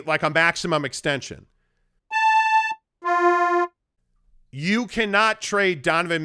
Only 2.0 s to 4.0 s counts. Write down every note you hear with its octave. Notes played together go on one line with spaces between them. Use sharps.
A5
F4